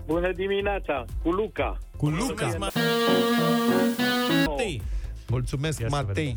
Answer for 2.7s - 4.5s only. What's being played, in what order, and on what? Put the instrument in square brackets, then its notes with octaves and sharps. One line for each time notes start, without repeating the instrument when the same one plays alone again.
[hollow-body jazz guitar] E2 [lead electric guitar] A#3
[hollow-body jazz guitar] B2 F#3 C#4
E2
B2 F#3 C#4
[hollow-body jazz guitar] C#2 [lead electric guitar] B3
[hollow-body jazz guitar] E3 [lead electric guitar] C#4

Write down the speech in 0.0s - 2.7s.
Bună dimineața, cu Luca. Cu Mulțumesc, Luca.